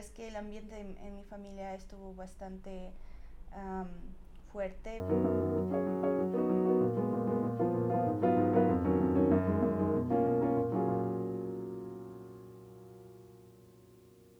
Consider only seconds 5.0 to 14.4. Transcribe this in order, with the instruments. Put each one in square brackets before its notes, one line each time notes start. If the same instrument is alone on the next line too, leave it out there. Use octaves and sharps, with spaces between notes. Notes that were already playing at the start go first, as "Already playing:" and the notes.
Already playing: [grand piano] F#2
D#3 F#3 B3
F#2
D#3 F#3 B3
F#3
C#4 G#4 C#5
F#3
C#4 G#4 C#5
F#3
B3 D#4 F#4
F#3
B3 D#4 F#4
A#2
G#3 B3
A#2
G#3 B3
A#2
F3 B3 F4
A#2
F3 B3 F4
G#2
F#3 B3 F4 B4
G#2
F#3 B3 F4 B4
F2
D#3 F#3 C#4
F2
D#3 F#3 C#4
F#2
D#3 G#3
F#2
D#3 G#3
B2
A#3 C#4 F4 A#4
B2
A#3 C#4 F4 A#4
A#2
F#3 C#4 F4 G#4
A#2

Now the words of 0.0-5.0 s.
es que el ambiente en, mi familia estuvo bastante fuerte,